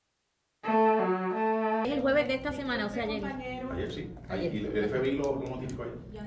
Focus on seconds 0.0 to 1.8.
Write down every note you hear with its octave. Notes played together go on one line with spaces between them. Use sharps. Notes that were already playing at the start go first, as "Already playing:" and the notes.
A3
F#3
A3